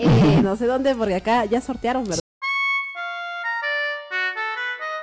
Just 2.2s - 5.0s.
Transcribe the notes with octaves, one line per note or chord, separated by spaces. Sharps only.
C#6
F5
A#5
D5
F#4
A4
B4
D#5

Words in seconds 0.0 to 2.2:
Eh, no sé dónde, porque acá ya sortearon, ¿verdad?